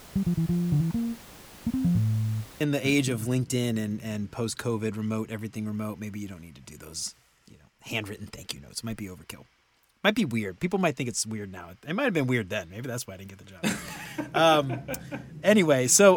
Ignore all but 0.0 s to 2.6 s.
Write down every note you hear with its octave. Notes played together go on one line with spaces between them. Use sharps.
G3
F3
E3
F3
D3
E3
A#3
A#3
C4
F3
A2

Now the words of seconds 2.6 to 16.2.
in the age of LinkedIn and and post COVID remote everything remote. Maybe you don't need to do those you know handwritten thank you notes. It might be overkill. Might be weird. People might think it's weird now. It might have been weird then. Maybe that's why I didn't get the job. um, anyway, so